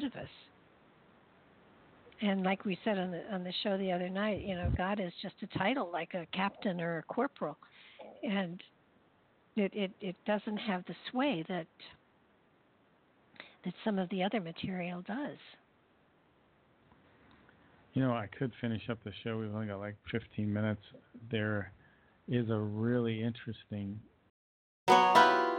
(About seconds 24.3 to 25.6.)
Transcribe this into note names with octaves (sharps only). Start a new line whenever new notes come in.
F#3 B3 C#5
E4 F4 G4 B4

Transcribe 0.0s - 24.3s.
of us and like we said on the on the show the other night, you know, God is just a title like a captain or a corporal, and it it, it doesn't have the sway that that some of the other material does. You know, I could finish up the show. We've only got like 15 minutes. There is a really interesting